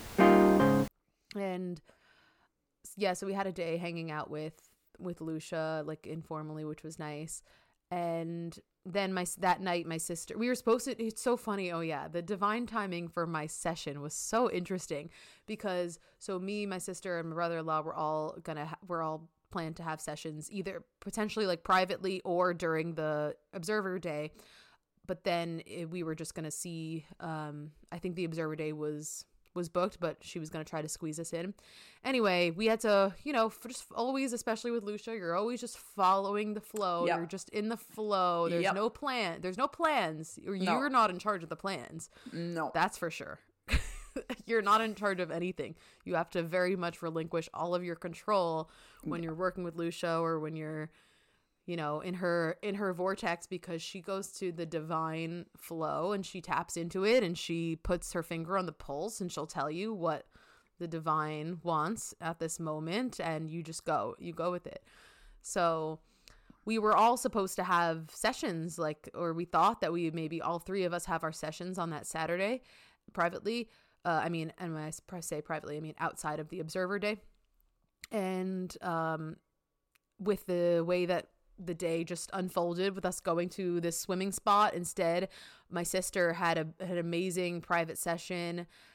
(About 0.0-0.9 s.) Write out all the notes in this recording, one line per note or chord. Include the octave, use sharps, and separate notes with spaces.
G3 A#3 C#4 D#4 F4
G#2 C#3 C5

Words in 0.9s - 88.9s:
and yeah so we had a day hanging out with with Loesje like informally which was nice. And then my that night my sister we were supposed to it's so funny oh yeah the divine timing for my session was so interesting because so me my sister and my brother-in-law were all gonna ha- we're all planned to have sessions either potentially like privately or during the observer day. But then eh, we were just gonna see um i think the observer day was was booked but she was gonna try to squeeze us in. Anyway we had to you know just always especially with Loesje you're always just following the flow. Yep. you're just in the flow. There's Yep. no plan there's no plans. Or you're not in charge of the plans. No. that's for sure. You're not in charge of anything. You have to very much relinquish all of your control when you're working with Loesje or when you're you know in her in her vortex because she goes to the divine flow and she taps into it and she puts her finger on the pulse and she'll tell you what the divine wants at this moment and you just go you go with it. So we were all supposed to have sessions like or we thought that we maybe all three of us have our sessions on that saturday privately uh, i mean and when i say privately i mean outside of the observer day. And um with the way that the day just unfolded with us going to this swimming spot. Instead my sister had a had an amazing private session